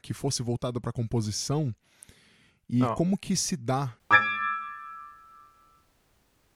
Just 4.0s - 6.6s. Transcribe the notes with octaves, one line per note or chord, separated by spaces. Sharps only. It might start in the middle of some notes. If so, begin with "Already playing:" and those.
D6 E6 G#6 A6 D7